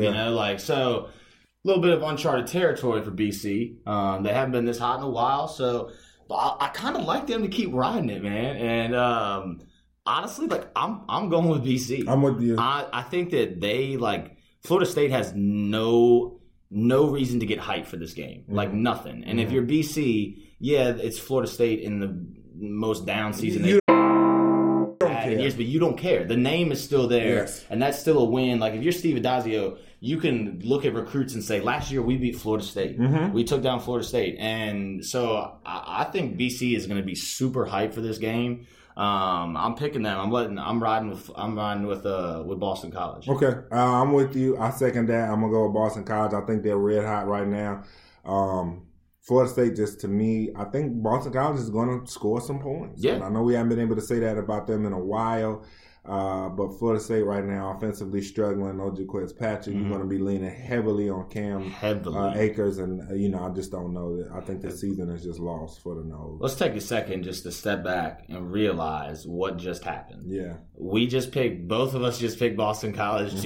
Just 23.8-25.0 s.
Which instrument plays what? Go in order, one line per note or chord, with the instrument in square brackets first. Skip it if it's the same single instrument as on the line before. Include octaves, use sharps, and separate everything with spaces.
[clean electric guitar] C#2 E4 C5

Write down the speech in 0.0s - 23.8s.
You know, like so a little bit of uncharted territory for BC. Um, they haven't been this hot in a while, so but I, I kind of like them to keep riding it, man. And um, honestly, like I'm I'm going with BC. I'm with you. I, I think that they like Florida State has no no reason to get hyped for this game, Mm-hmm. like nothing. And if you're BC, yeah, it's Florida State in the most down season You they've